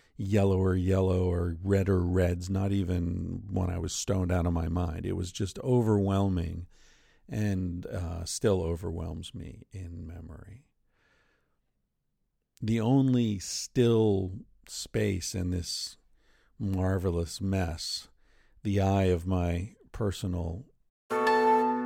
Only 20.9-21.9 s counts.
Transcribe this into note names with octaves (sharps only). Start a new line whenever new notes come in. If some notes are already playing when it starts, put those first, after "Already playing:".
B2 A4
A5